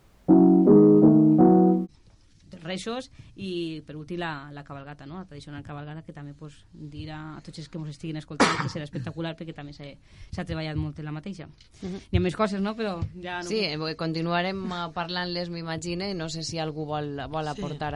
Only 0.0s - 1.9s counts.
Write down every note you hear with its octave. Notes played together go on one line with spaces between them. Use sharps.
F#3 C#4 E4
D#3 G#3 B3
D#3 A3 D#4
F#3 B3 E4